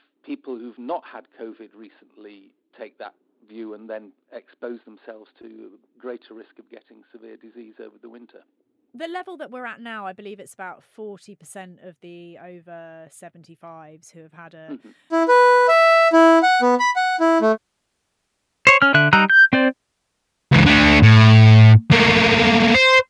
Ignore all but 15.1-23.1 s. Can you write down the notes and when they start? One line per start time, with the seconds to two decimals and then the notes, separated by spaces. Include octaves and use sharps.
15.11 E4
15.28 B4
15.68 E5
16.13 E4
16.43 F#5
16.62 B3
16.80 B5
16.96 F#5
17.20 E4
17.42 A3
18.67 C5 C#5
18.82 C#4 F6
18.94 D3 E5 F#6
19.13 G3 D#4 A#5 E6 F#6
19.30 G6
19.53 C4 C5 D5
20.52 C#2 E3
20.66 D3 A3
21.03 A2
21.91 A3 A#3
22.74 C5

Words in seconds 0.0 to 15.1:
people who've not had COVID recently take that view and then expose themselves to greater risk of getting severe disease over the winter. The level that we're at now, I believe it's about 40% of the over 75s who have had a Mhm.